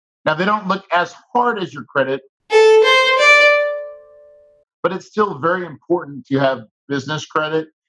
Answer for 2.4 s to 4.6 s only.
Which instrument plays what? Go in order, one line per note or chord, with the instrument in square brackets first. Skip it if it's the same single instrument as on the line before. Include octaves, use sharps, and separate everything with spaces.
[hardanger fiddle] A4
C5
D5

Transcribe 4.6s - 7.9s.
but it's still very important to have business credit,